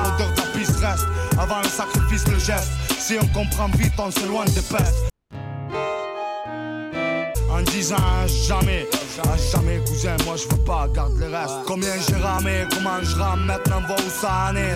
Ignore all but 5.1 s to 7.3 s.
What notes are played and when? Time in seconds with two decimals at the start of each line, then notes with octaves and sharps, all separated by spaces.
5.31 E2 G#2 C#3
5.70 F4 G4 A4 D#5 C6
6.14 D#5 G#5
6.45 A#2 D#4
6.93 E3 C4 D5 E5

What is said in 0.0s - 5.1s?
L'odeur de la reste, avant le sacrifice, le geste. Si on comprend vite, on s'éloigne des pestes.